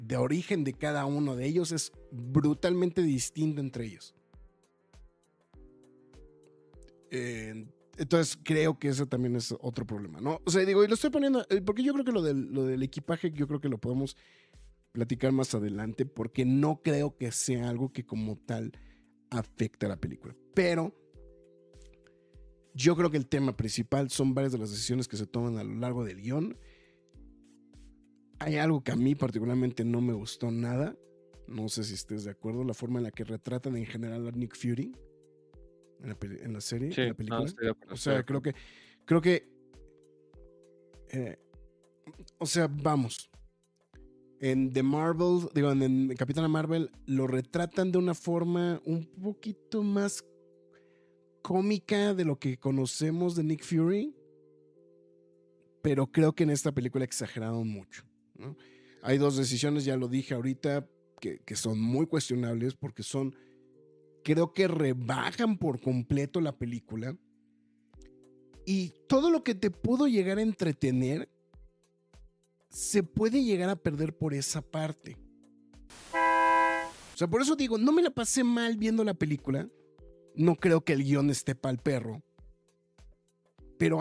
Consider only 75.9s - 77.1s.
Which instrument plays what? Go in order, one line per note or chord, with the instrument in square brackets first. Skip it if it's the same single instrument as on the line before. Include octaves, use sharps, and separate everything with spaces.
[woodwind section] E4 C5 G#5 B5